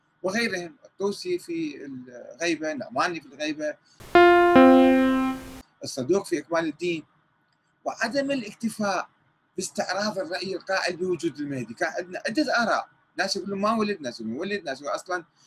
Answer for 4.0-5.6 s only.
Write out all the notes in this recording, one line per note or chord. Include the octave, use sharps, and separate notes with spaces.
F4
C4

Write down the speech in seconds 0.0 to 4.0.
وغيرهم الطوسي في الغيبة النعماني في الغيبة